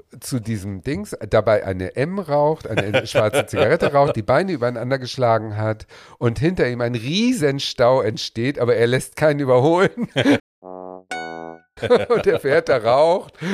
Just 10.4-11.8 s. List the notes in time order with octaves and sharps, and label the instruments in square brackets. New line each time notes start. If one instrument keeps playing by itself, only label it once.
[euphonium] F#2
[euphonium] E2 [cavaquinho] F#5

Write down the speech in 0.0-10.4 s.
zu diesem Dings, dabei eine M raucht, eine schwarze Zigarette raucht, die Beine übereinander geschlagen hat und hinter ihm ein Riesenstau entsteht, aber er lässt keinen überholen